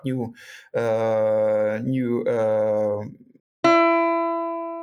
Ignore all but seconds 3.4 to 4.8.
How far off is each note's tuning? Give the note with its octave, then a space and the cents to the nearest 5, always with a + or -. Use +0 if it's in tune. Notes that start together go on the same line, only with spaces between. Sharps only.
E4 +25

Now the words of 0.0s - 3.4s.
new, uh, new, uh,